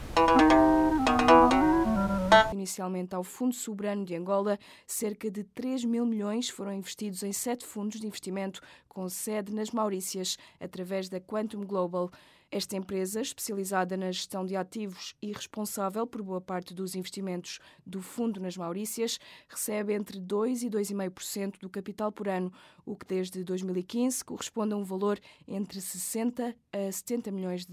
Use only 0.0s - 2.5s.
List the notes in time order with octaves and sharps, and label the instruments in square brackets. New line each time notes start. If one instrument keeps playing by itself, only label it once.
[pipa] E3
E3
[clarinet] C4
[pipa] D#3 [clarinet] D#4
[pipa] C3
[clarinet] D#4
C4
[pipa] D#3 [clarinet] B3
[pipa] D#3
E3
[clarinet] B3
[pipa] F#3 [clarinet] C4
[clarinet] D#4
E4
A3
G3
G3
F#3
[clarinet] G3 [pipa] A3